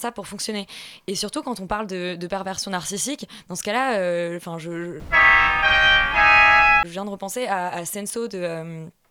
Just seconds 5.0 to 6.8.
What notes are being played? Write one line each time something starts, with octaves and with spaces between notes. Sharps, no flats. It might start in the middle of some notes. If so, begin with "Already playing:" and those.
B3 D#4 G4 C#5 E5
A#3 C#4 G4 D#5 G5
G#3 D#4 G4 E5 G#5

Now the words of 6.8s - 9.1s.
je viens de repenser à, à Senso de euh,